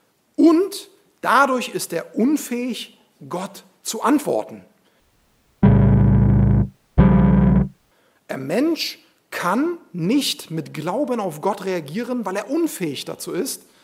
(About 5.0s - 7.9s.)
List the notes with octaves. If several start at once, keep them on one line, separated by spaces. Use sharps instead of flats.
B1 A2 C#3 G3
B1 C#3 F3 G3